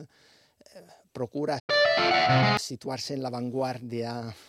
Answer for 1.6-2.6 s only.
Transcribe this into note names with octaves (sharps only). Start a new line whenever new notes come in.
D5
E5
F4 A4
E5 F#5
C3
G#3